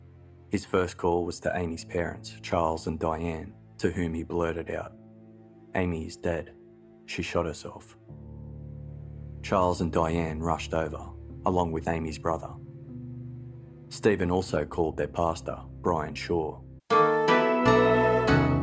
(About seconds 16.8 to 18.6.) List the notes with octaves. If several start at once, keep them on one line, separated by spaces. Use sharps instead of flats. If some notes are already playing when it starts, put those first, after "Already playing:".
D#3 A#3 A4
F#3 B3 E4 G4 B4 E5
B1 D4 A4 A#5
E1 C2 D#3 C#4 D#4 F#4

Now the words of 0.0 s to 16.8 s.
His first call was to Amy's parents, Charles and Diane, to whom he blurted out, Amy is dead she shot herself. Charles and Diane rushed over, along with Amy's brother. Stephen also called their pastor, Brian Shaw,